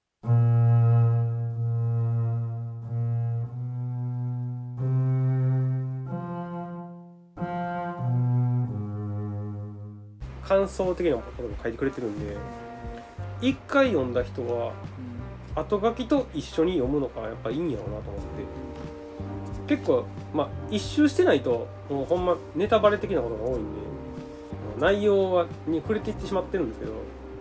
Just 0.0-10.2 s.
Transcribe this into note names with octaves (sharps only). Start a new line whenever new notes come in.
A#2
A#2
A#2
B2
C3
F3
F3
B2
G#2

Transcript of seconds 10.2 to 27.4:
感想的なことも書いてくれてるんで一回読んだ人はうん。後書きと一緒に読むのがやっぱいいんやろうなと思って結構まあ一周してないともうほんまネタバレ的なことが多いんで内容はに触れていってしまってるんですけど